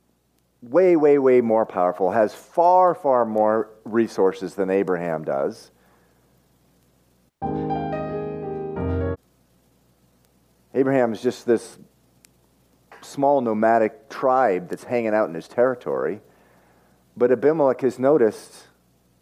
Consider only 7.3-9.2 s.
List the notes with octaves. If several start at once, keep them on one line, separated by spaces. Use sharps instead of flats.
D#2 D#3 G#3 C4 D#4 G5
G5
F5
D#5
G#4
G4
F2 C3 D#3 A#4
C#5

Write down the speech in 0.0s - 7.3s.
way, way, way more powerful, has far, far more resources than Abraham does.